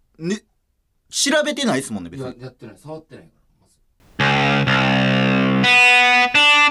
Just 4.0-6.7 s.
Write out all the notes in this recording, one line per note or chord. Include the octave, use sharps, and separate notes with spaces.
C#2
C2
B3
D4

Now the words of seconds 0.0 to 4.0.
ね、調べてないですもんね、別に。いややってない触ってないからまず